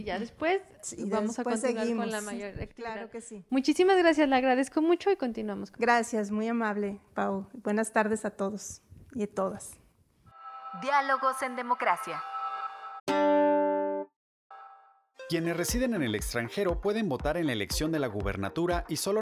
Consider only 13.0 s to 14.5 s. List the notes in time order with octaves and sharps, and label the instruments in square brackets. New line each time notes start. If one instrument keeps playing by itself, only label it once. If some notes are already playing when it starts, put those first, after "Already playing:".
[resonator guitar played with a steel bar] G3 D4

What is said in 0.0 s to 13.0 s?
Y ya después vamos a continuar con la mayor Claro que sí. Muchísimas gracias, le agradezco mucho y continuamos. Gracias, muy amable, Pau. Buenas tardes a todos y a todas. Diálogos en Democracia.